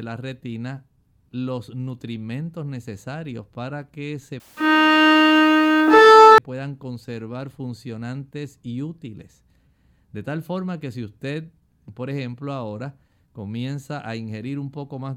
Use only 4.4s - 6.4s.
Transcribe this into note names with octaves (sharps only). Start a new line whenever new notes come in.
D#4
A4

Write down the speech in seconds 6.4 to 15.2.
puedan conservar funcionantes y útiles. De tal forma que si usted, por ejemplo, ahora comienza a ingerir un poco más